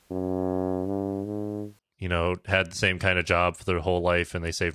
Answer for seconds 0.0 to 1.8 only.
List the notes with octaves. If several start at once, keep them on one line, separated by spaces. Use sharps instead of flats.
F#2
G2
G#2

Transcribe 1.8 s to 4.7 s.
you know had the same kind of job for their whole life and they saved